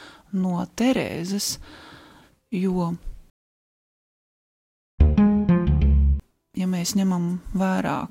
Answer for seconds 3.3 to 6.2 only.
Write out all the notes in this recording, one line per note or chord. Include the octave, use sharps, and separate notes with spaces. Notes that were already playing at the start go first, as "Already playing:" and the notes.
D2
G#3
F3
D2
C#2